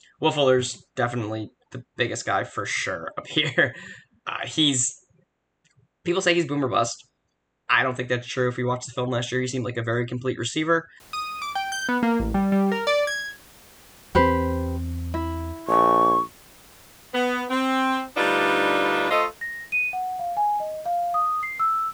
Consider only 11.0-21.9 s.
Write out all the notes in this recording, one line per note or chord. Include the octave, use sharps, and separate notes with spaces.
D#6
D6
G5
G6
B3
A#3
A1
G3
G3
A#4
D5
G#6
E2 C4 G4 B4 C5
E4
A#1 C#6
B3
C4
D2 G3 D4 D#4 F4 B4
A3 F4 A4 C5 D#5
A#6
D#7
F#5
F5
G#5
D#5
F5
D#6
C7
E6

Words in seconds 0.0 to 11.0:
Will Fuller's definitely the biggest guy for sure up here. Uh, he's people say he's boomer bust. I don't think that's true. If you watched the film last year, he seemed like a very complete receiver.